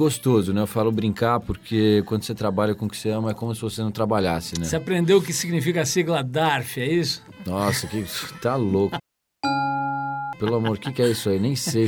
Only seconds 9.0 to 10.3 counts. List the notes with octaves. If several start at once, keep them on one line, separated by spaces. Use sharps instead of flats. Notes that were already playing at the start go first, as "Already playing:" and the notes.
C#3 G#5 F6